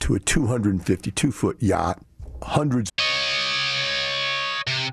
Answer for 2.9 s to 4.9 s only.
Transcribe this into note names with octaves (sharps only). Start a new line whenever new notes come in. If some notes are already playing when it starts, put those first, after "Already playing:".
C#5 D#5
C3